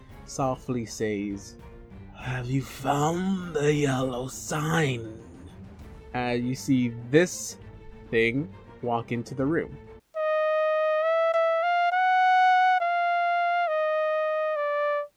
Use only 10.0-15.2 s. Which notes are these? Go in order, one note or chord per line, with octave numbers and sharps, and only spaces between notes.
D#5
E5
E5
F5
F#5
F5
D#5
D5